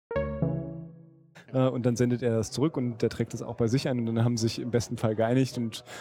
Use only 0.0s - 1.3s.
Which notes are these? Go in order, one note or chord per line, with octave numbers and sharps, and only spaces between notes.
A#4
D2 C#5
C#3 E3